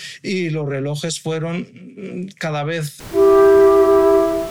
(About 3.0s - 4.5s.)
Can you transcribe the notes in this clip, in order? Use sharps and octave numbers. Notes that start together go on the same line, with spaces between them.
E4 G4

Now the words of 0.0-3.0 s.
y los relojes fueron mm, cada vez...